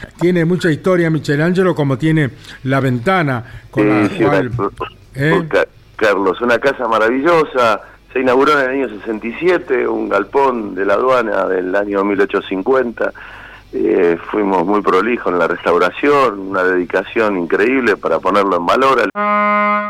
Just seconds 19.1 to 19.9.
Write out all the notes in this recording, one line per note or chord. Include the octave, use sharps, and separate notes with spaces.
G#3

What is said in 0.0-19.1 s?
Tiene mucha historia Michelangelo, como tiene la ventana con la cual... ¿eh? Carlos, una casa maravillosa. Se inauguró en el año 67, un galpón de la aduana del año 1850 eh, fuimos muy prolijos en la restauración, una dedicación increíble para ponerlo en valor al